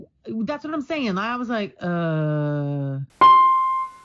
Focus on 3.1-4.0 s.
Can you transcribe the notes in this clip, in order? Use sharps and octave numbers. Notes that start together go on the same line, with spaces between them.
C6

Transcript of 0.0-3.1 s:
That's what I'm saying. I was like, uh.